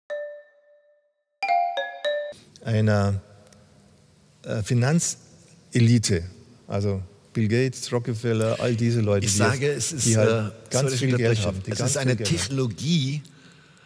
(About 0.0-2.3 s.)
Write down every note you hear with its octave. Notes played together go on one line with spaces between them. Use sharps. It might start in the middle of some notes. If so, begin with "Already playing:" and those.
D5
G5
F5
C#5
D5